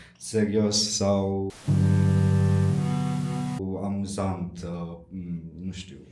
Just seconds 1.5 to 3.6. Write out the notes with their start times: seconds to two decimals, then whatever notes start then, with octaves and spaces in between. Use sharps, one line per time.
1.68 G2 D3 F#3 B3 D4
2.73 B2
3.26 B2